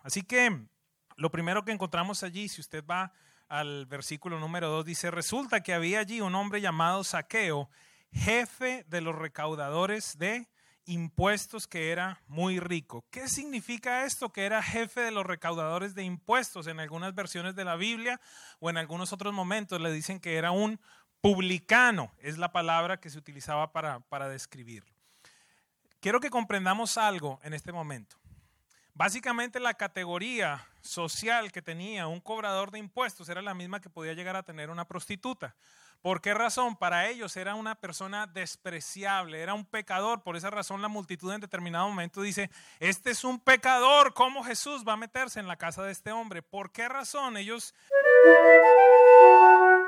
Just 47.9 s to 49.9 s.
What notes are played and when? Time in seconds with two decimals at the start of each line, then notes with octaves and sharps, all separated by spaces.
47.91 C#5
48.03 B4 D5
48.23 E4 D5
48.42 B4 E5
48.61 B4 A5
48.76 G5
48.81 B4
48.90 A5
49.00 B4
49.05 A5
49.19 F#4
49.38 F#4
49.58 F#4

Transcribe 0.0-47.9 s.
Así que lo primero que encontramos allí, si usted va al versículo número 2, dice, resulta que había allí un hombre llamado Saqueo, jefe de los recaudadores de impuestos que era muy rico. ¿Qué significa esto? Que era jefe de los recaudadores de impuestos. En algunas versiones de la Biblia o en algunos otros momentos le dicen que era un publicano, es la palabra que se utilizaba para, para describirlo. Quiero que comprendamos algo en este momento. Básicamente la categoría social que tenía un cobrador de impuestos era la misma que podía llegar a tener una prostituta. ¿Por qué razón? Para ellos era una persona despreciable, era un pecador. Por esa razón la multitud en determinado momento dice, este es un pecador, ¿cómo Jesús va a meterse en la casa de este hombre? ¿Por qué razón ellos